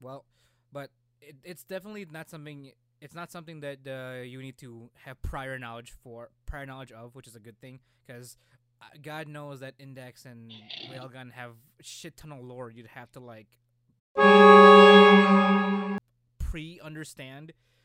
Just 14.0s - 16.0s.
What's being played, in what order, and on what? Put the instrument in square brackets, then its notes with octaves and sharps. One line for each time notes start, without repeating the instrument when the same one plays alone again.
[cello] G3 [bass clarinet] G#4 [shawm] C#5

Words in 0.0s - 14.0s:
Well, but it, it's definitely not something. It's not something that uh, you need to have prior knowledge for, prior knowledge of, which is a good thing, because God knows that Index and Railgun have shit ton of lore. You'd have to like